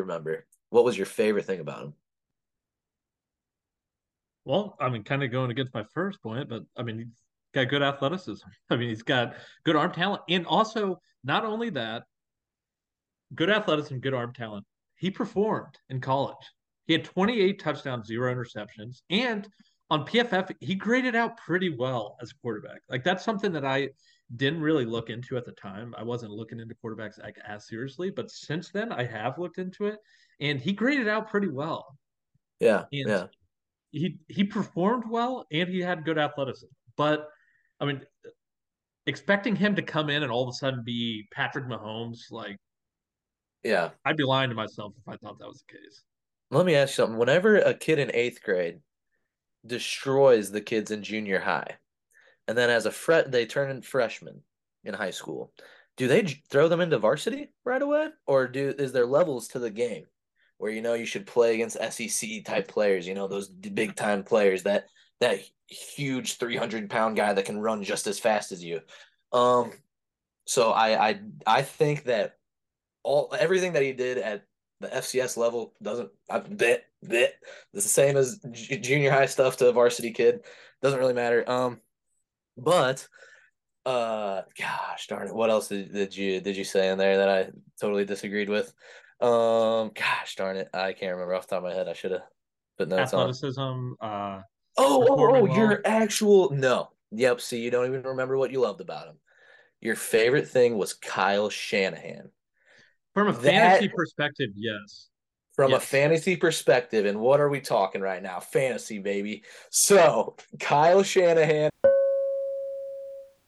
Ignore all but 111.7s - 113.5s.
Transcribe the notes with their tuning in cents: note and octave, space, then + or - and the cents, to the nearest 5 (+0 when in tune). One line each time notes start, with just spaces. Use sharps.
C#5 -20